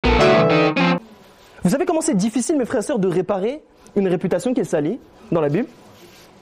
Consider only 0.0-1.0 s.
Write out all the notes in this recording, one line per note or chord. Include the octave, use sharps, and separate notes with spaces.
A#1 B3 A4 A#4
C2 A2 D3 F#4 E5
E3
D#3 D#4
F3 C4 C#4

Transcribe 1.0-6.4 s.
Vous savez comment c'est difficile, mes frères et sœurs, de réparer une réputation qui est salie dans la Bible?